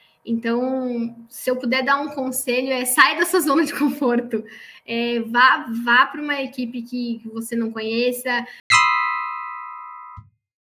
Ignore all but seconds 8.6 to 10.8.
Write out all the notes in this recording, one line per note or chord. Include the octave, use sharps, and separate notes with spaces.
B5 C6 D#6 E6 B6 C7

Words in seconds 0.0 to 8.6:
Então, se eu puder dar um conselho, é sai dessa zona de conforto. É, vá vá para uma equipe que, que, você não conheça,